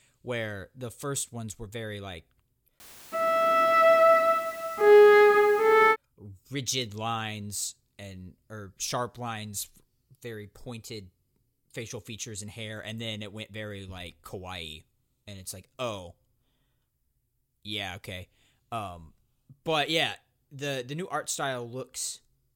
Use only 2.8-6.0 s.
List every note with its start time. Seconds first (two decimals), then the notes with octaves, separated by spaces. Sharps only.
3.19 E5
4.81 G#4
5.62 A4